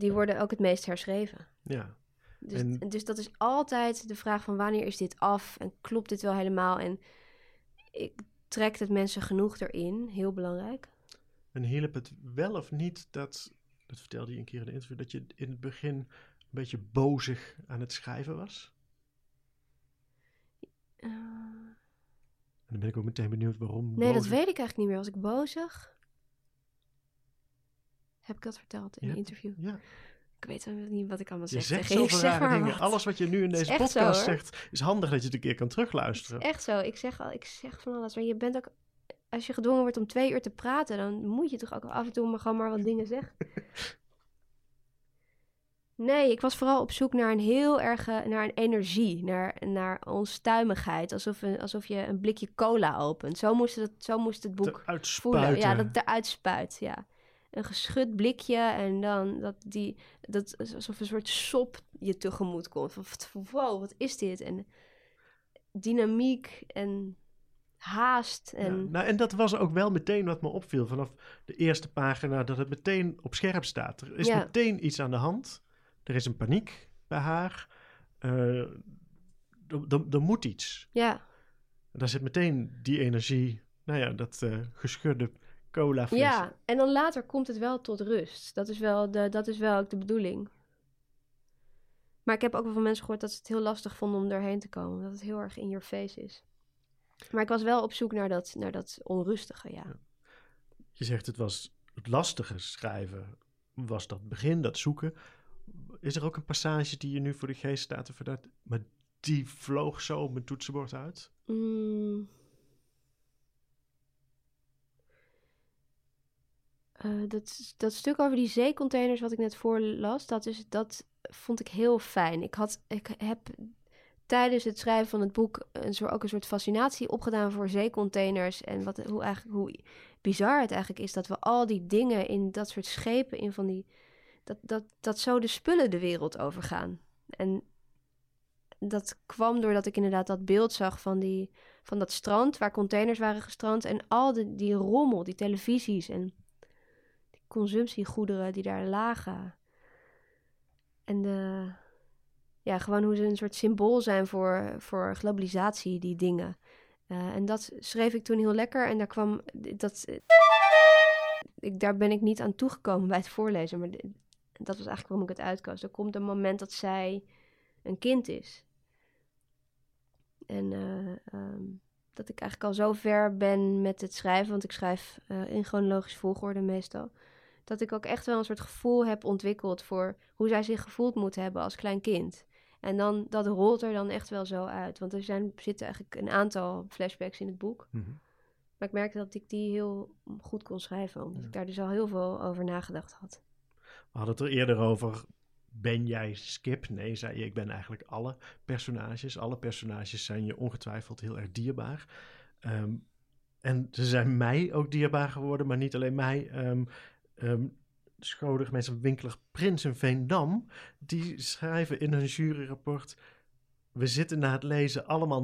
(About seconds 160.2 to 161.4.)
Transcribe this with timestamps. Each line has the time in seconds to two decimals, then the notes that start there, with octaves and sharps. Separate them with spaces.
160.30 E5
160.40 D6
160.51 A5
160.61 G5
160.71 D#5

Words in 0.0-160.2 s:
die worden ook het meest herschreven. Ja. Dus, En- dus dat is altijd de vraag van wanneer is dit af en klopt dit wel helemaal? En ik trek het mensen genoeg erin, heel belangrijk. En hielp het wel of niet dat, dat vertelde je een keer in een interview, dat je in het begin een beetje bozig aan het schrijven was? Eh, En dan ben ik ook meteen benieuwd waarom. nee, dat weet ik eigenlijk niet meer. Was ik bozig? Heb ik dat verteld in Ja. een interview? Ja, Ik weet wel niet wat ik allemaal je zeg. zegt je. zoveel Ik zeg maar dingen. Alles wat je nu in deze zo, podcast zegt, is handig dat je het een keer kan terugluisteren. Echt zo. Ik zeg, al, ik zeg van alles. Maar je bent ook... Als je gedwongen wordt om twee uur te praten, dan moet je toch ook af en toe maar gewoon maar wat dingen zeggen. Nee, ik was vooral op zoek naar een heel erge, naar een energie, naar, naar onstuimigheid. Alsof, een, alsof je een blikje cola opent. Zo moest het, zo moest het boek voelen. Ja, dat het eruit spuit, ja. Een geschud blikje en dan dat die, dat alsof een soort sop je tegemoet komt. Van, wow, wat is dit? En dynamiek en haast en... Ja, nou, en dat was ook wel meteen wat me opviel vanaf de eerste pagina, dat het meteen op scherp staat. Er is Ja. meteen iets aan de hand. Er is een paniek bij haar. Eh, er, moet iets. Ja, En daar zit meteen die energie, nou ja, dat eh, geschudde cola fles. ja, en dan later komt het wel tot rust. Dat is wel, de, dat is wel ook de bedoeling. Maar ik heb ook wel van mensen gehoord dat ze het heel lastig vonden om erheen te komen. Dat het heel erg in your face is. Maar ik was wel op zoek naar dat, naar dat onrustige, ja. Je zegt het was het lastige schrijven, was dat begin, dat zoeken. Is er ook een passage die je nu voor de geest staat? Of dat, maar die vloog zo op mijn toetsenbord uit? Mm. Eh, dat, dat stuk over die zeecontainers wat ik net voorlas, dat, is, dat vond ik heel fijn. Ik, had, ik heb tijdens het schrijven van het boek een soort, ook een soort fascinatie opgedaan voor zeecontainers. En wat, hoe, eigenlijk, hoe bizar het eigenlijk is dat we al die dingen in dat soort schepen, in van die, dat, dat, dat zo de spullen de wereld overgaan. En dat kwam doordat ik inderdaad dat beeld zag van, die, van dat strand waar containers waren gestrand. En al die rommel, die televisies en consumptiegoederen die daar lagen. En de, ja, gewoon hoe ze een soort symbool zijn voor, voor globalisatie, die dingen. Eh, en dat schreef ik toen heel lekker. En daar, kwam, dat,